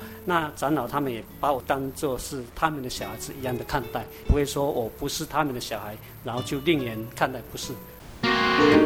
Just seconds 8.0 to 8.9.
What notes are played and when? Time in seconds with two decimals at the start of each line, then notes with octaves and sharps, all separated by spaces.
8.24 A#3 C4 F#4
8.58 D4 A4 A#4
8.72 D#4 G4